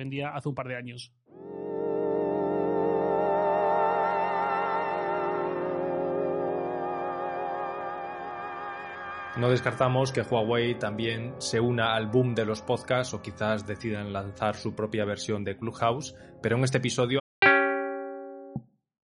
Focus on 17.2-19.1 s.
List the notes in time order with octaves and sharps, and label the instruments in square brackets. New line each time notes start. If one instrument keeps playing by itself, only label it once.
[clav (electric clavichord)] C#4 G4